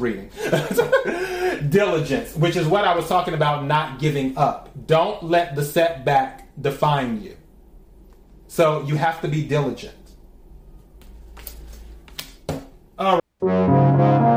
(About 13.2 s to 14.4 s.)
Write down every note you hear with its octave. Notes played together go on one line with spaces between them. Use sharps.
F#2 F#3
G#2 C#3
G#2 F4
A#2 A#3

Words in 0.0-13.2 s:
reading. Diligence, which is what I was talking about not giving up. Don't let the setback define you. So you have to be diligent. All